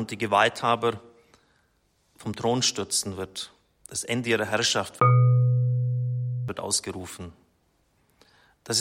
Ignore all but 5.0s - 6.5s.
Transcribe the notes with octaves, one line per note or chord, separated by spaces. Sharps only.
B2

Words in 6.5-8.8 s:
wird ausgerufen. Das